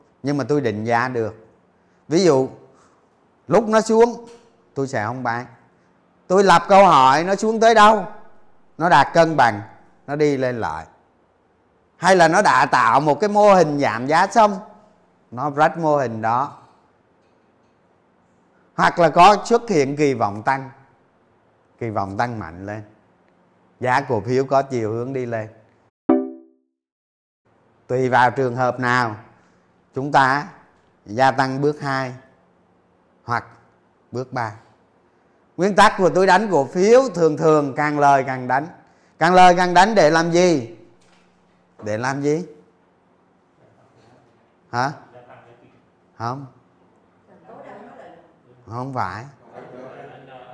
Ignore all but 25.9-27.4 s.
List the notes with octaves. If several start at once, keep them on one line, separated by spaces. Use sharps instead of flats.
C4 E4 G4 D5 F#5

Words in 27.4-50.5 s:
Tùy vào trường hợp nào, chúng ta gia tăng bước 2 hoặc bước 3 nguyên tắc của tôi đánh cổ phiếu thường thường càng lời càng đánh. Càng lời càng đánh để làm gì? Để làm gì? Hả? Không. Không phải.